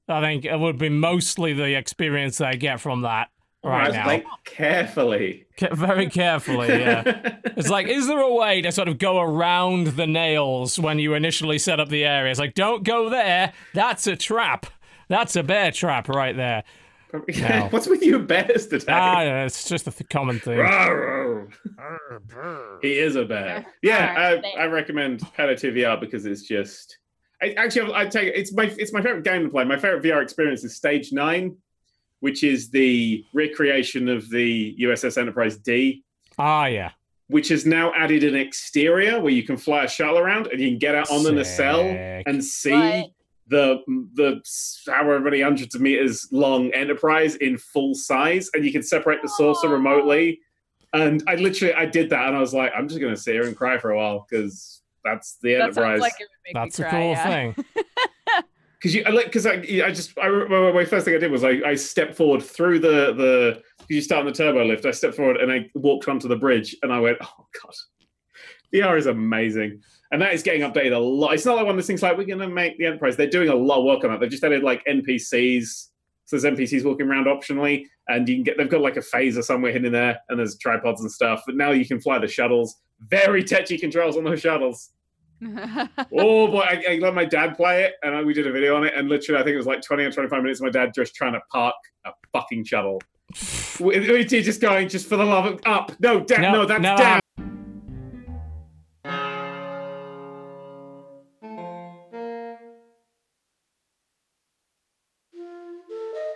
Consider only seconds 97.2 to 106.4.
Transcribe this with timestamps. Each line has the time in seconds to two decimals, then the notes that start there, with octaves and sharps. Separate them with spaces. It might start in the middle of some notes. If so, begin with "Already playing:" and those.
97.38 G#1 G3 A#3 D4
97.88 G#1 C3
98.13 B3
98.27 D#2
99.05 C#3 F3
101.42 A3
101.57 F3
102.12 A#3
105.34 F4
105.89 A4
106.14 D#5